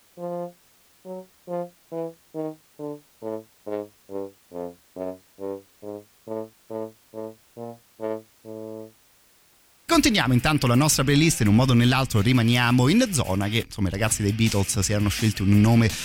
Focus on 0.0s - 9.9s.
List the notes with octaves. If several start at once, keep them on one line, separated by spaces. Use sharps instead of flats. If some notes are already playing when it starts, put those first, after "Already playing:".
F3
F#3
F3
E3
D#3
D3
A2
G#2
G2
F2
F#2
G2
G#2
A2
A2
A2
A#2
A2
A2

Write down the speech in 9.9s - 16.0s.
Continuiamo intanto la nostra playlist in un modo o nell'altro rimaniamo in zona che insomma i ragazzi dei Beatles si erano scelti un nome